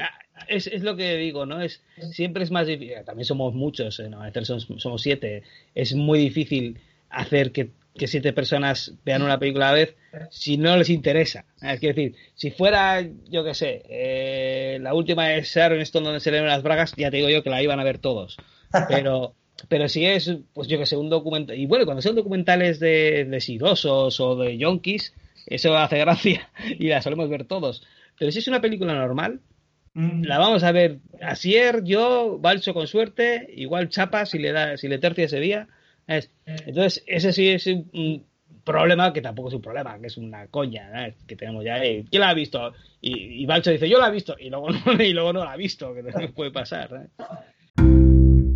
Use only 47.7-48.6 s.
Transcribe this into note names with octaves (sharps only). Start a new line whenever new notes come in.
C2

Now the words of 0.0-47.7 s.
Ah, es, es, lo que digo, ¿no? Es, siempre es más difícil, también somos muchos, en Amanecer somos, somos siete, es muy difícil hacer que, que, siete personas vean una película a la vez si no les interesa. Es decir, si fuera, yo qué sé, eh, la última es Sharon Stone donde se leen las bragas, ya te digo yo que la iban a ver todos. Pero pero si es, pues yo que sé, un documental. Y bueno, cuando son documentales de, de sidosos o de yonkis, eso hace gracia y la solemos ver todos. Pero si es una película normal, mm. la vamos a ver Asier, yo, Balso con suerte, igual Chapa si le da, si le tercia ese día. Entonces, ese sí es un problema que tampoco es un problema, que es una coña que tenemos ya. Eh, ¿Quién la ha visto? Y, y dice, yo la he visto, y luego no, y luego no la ha visto, que no puede pasar.